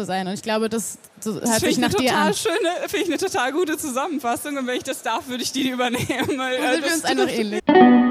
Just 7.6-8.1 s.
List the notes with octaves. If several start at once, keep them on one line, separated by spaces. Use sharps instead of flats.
D4
F#4
B3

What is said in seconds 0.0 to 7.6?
sein. Und ich glaube, das so hört sich nach dir an. Schöne, finde ich eine total gute Zusammenfassung und wenn ich das darf, würde ich die übernehmen. Äh, sind wir uns einfach ähnlich.